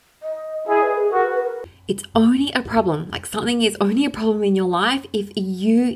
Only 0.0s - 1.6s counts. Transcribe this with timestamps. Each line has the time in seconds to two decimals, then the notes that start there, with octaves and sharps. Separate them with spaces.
0.23 D#5
0.67 E4 G#4 D#5
0.83 B4
0.97 G#4
1.12 F#4 A#4
1.24 B4
1.35 B4
1.46 A#4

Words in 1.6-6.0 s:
it's only a problem. Like something is only a problem in your life if you